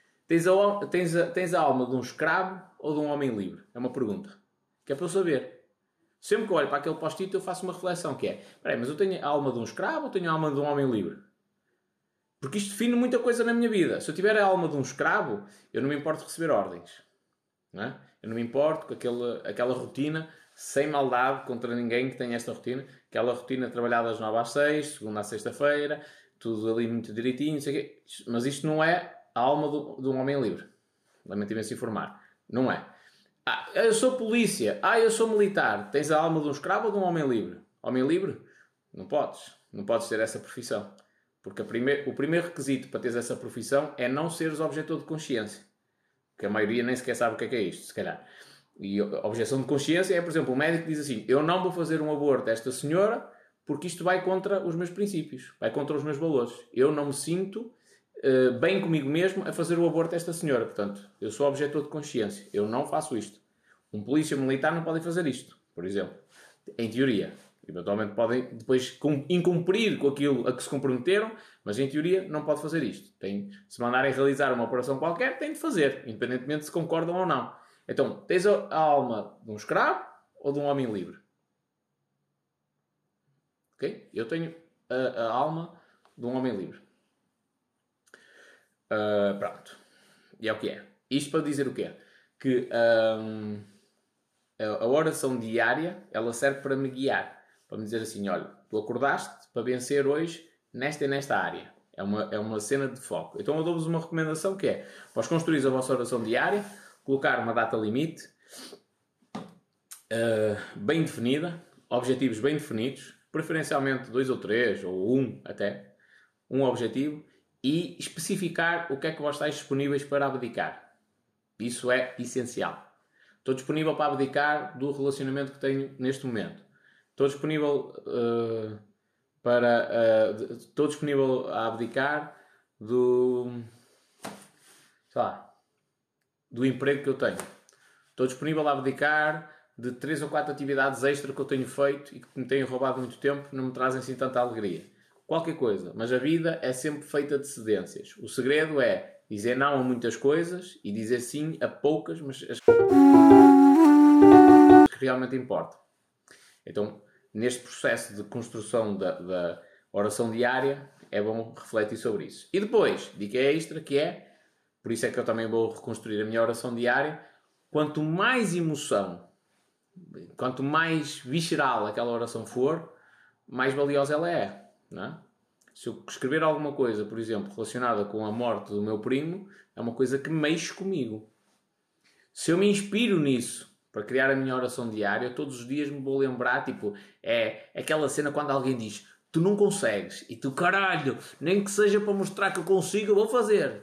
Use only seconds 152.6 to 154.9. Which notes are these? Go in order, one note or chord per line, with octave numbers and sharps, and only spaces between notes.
A#4
G4
C#4 F#4
E4
G4
F#4
E4
D4
G4
F#4
F#4
F#4